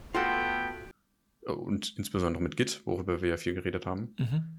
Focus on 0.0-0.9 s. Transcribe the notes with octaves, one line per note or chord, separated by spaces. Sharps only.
A3 B3 F4 F#4 A4 G5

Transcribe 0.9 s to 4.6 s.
Und insbesondere mit Git, worüber wir ja viel geredet haben, mhm.